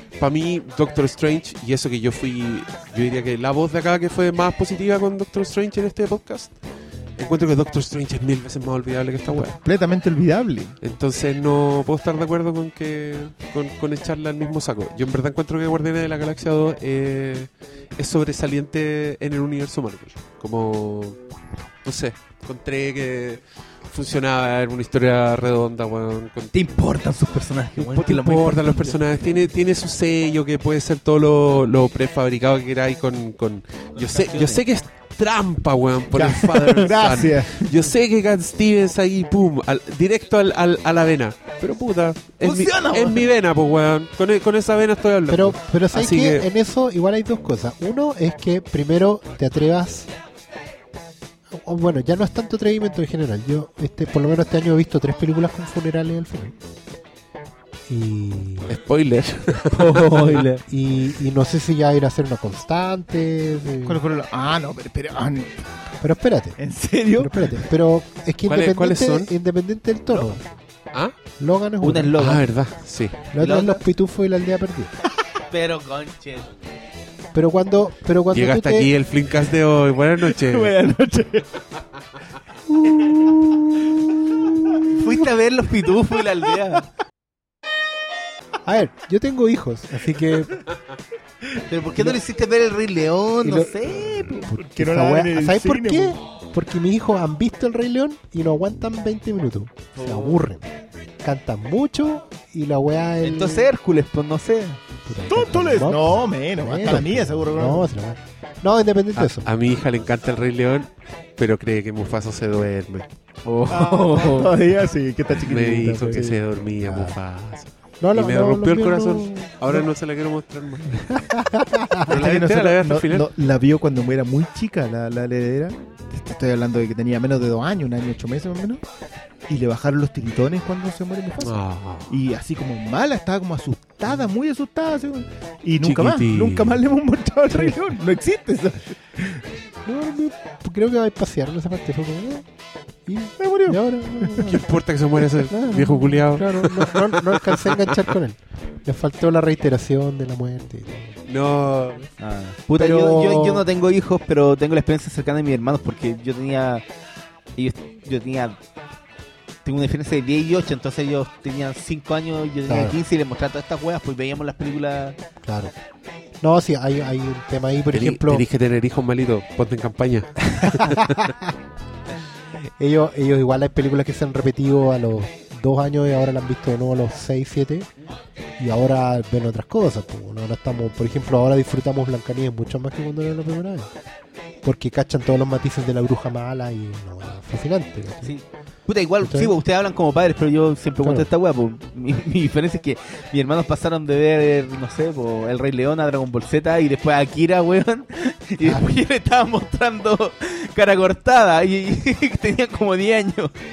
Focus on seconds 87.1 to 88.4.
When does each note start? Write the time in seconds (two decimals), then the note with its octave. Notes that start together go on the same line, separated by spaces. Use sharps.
87.63 D#5
88.09 F5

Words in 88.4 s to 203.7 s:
A ver, yo tengo hijos, así que Pero ¿por qué no le hiciste ver el Rey León? No lo- sé. Que no la wea- ven en el ¿Sabes por qué? po. Porque mis hijos han visto el Rey León y no aguantan 20 minutos. Se Oh. aburren. Cantan mucho y la weá es. Entonces Hércules, pues no sé. ¡Tóntoles! No, menos. Hasta Menos. la mía seguro que No, no. se la. No, independiente de eso. A, mi hija le encanta el Rey León, pero cree que Mufasa se duerme. Ah, todavía sí, que está chiquitita. Me dijo pues. que se dormía Ah. Mufasa. No, y no, me no, rompió el corazón. no- Ahora no. no se la quiero mostrar más. Pero la entera el final. no, la vio cuando era muy chica, la, la heredera. Te estoy hablando de que tenía menos de dos años, un año, ocho meses más o menos. Y le bajaron los tiritones cuando se muere Mufasa. Ah. Y así como mala, estaba como asustada, muy asustada. así, y nunca Chiquitín. más, nunca más le hemos mostrado el Rey León. No existe eso. No, creo que va a pasear en esa parte. Fue como, eh, y Me murió. y ahora. ¿Qué importa que se muera ese Claro, viejo culiado? Claro, no, no, no alcancé a enganchar con él. Le faltó la reiteración de la muerte. y todo. No. Puta, Pero- yo, yo, yo no tengo hijos, pero tengo la experiencia cercana de mis hermanos porque yo tenía. yo tenía tengo una diferencia de 10 y 8, entonces ellos tenían 5 años, yo tenía Claro. 15 y les mostraba todas estas weas, pues veíamos las películas. Claro. No, sí, hay, hay un tema ahí, por Tení- ejemplo, Tenés que tener hijos malitos, ponte en campaña. ellos, ellos igual hay películas que se han repetido a los dos años y ahora la han visto de nuevo a los 6, 7 y ahora ven otras cosas. pues, ¿no? Ahora estamos, por ejemplo, ahora disfrutamos Blancanieves mucho más que cuando era la primera vez. Porque cachan todos los matices de la bruja mala y no, es fascinante. Sí. Puta, igual, ¿Cachai? sí, pues, ustedes hablan como padres, pero yo siempre Claro. cuento esta wea, pues, mi, mi diferencia es que mis hermanos pasaron de ver, no sé, pues, El Rey León a Dragon Ball Z y después a Akira, weón, y después yo le estaba mostrando cara cortada y, y tenían como 10 años.